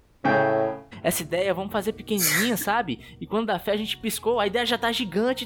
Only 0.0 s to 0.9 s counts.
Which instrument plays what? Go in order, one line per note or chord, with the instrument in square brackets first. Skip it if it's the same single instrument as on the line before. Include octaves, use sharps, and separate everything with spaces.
[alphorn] A2 [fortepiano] C#3 G5